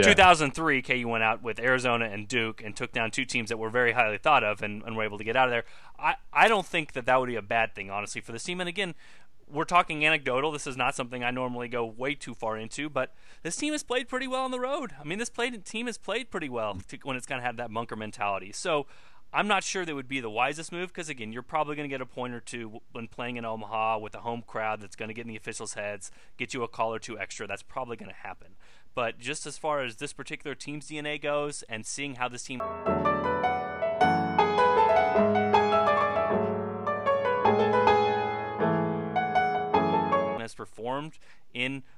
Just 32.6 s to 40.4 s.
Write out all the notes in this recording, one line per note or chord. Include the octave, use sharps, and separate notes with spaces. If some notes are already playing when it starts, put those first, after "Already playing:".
Already playing: E2 E5 C#6 E6
E2 D3 F#3 A3 E5 E6
D5 D6
B4 B5
F#5
E5
F#2 E3 A3 F#5
G#4 G#5
B4 B5
A4 A5
E5
F#5
G#2 G#3 E5
F#5
G#4 G#5
E5 E6
D5 D6
C#6
D5 D6
E5 E6
G#2 F#3 A3
D5 D6
C#5 C#6
B4 B5
A2 G#3 G#4 G#5
A4 A5
B4 B5
G#4 G#5
G#2 E3 A3
F#5
F#5
F#5
F#2 E3 A3 G#4 G#5
A4 A5
C#5 C#6